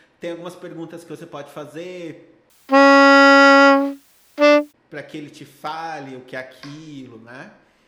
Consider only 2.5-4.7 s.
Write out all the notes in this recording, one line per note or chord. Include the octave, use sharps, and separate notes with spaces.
C#4
D4